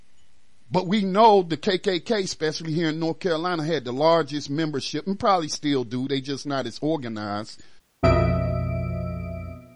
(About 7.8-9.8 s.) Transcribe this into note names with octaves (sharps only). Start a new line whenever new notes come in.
A#1 F2 B2 D#5 E5 D7